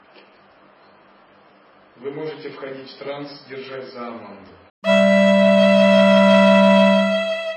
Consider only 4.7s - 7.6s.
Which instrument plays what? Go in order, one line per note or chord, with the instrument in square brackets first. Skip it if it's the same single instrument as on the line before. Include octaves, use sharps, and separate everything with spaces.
[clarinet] G3 [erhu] E5